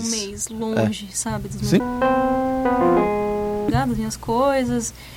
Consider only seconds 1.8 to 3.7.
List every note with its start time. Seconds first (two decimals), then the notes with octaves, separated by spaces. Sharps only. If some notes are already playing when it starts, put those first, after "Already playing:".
Already playing: B3 B4
2.02 C4 C5
2.65 B3 B4
2.81 F3 F4
2.97 G#3 G#4